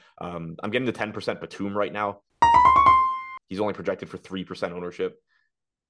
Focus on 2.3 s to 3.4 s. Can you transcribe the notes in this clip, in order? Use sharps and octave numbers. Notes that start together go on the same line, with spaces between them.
A#5
B5
C6
C#6
C6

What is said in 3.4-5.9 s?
He's only projected for 3% ownership.